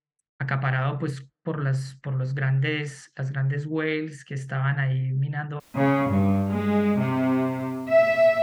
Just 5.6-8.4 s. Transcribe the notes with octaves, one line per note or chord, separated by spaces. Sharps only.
C#3
G2
G#3
C3
E5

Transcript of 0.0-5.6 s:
acaparado pues por las, por los grandes, las grandes whales que estaban ahí minando